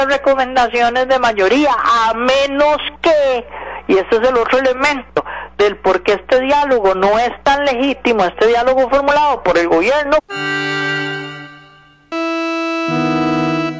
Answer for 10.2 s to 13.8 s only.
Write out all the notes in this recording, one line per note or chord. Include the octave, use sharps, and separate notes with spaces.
D3 G4 F#5 F6
E4
D#3 B3